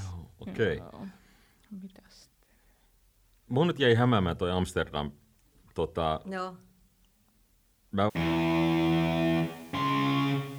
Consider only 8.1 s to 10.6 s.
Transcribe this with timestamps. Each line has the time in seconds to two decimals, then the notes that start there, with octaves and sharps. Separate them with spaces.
8.16 E2
9.74 C#3 C6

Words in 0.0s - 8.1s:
Okei. Okay. Joo. Mitäs? Mun nyt jäi hämäämään toi Amsterdam. Tota, joo. mä,